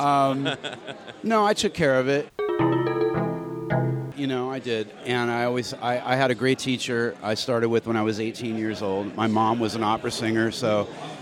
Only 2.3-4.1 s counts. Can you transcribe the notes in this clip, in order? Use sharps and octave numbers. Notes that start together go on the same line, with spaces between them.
G#4
F4
C3 E3 G#3 E4
F4
A4
A4
C3 E3 G#3
C3 E3 G#3